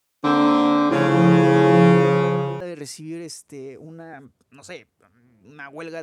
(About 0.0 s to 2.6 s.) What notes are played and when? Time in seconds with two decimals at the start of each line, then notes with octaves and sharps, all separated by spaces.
0.24 D3 A#3 C4
0.90 A2 C#3 F3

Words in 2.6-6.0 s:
de recibir este, una, no sé, una huelga